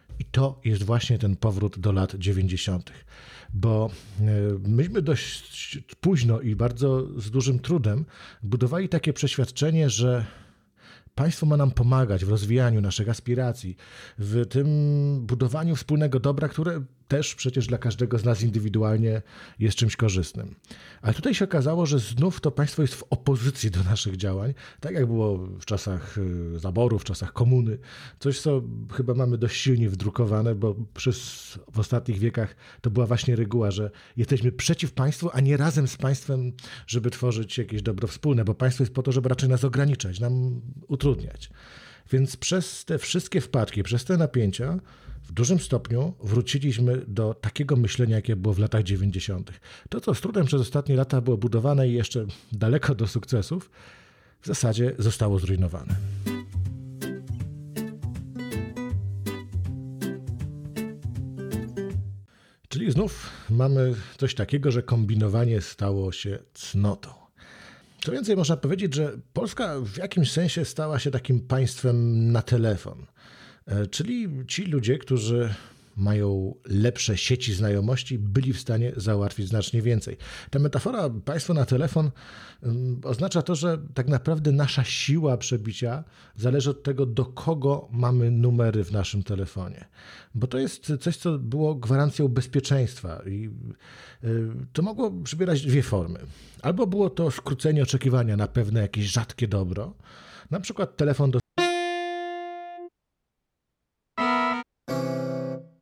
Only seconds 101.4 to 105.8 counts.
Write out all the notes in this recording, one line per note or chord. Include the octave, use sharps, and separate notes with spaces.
F4
B3 A#4 E5 B5
C3 E3 C#4